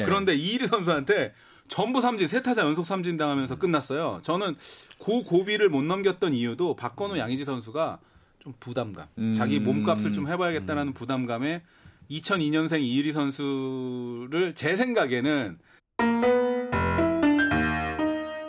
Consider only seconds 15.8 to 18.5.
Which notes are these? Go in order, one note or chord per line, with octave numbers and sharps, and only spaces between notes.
A#3
B3
F1
E4
D4
G6
D#2
D#4